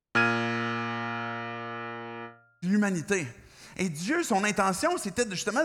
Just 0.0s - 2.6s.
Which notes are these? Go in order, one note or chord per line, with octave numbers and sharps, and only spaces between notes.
A#2 F6 G#6 D#7